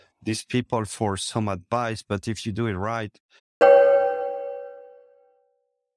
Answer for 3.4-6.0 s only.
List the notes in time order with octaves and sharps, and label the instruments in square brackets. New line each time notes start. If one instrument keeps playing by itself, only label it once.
[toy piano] B4 C#5 G5